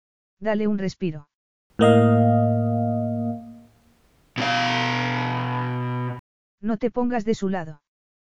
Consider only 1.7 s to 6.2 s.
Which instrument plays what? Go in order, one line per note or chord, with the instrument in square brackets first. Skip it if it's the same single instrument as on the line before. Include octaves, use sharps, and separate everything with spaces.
[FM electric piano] A2 A#3 D#5 F5
[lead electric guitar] B2 F5